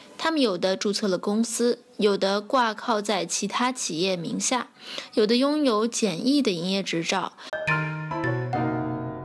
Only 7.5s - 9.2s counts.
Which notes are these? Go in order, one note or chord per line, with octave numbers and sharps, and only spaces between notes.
D#5 G6
D#3 A#5 C6 F6 A6 D7 D#7
E4 C5 A5 B5
B2 F#4 C#5 A6
F#1 C3 A#3 D#4 F#4 A#4 F#5